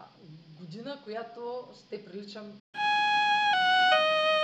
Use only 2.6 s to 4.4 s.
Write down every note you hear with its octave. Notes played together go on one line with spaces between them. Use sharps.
G#5
F#5
D#5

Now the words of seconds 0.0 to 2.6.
година, която ще прилича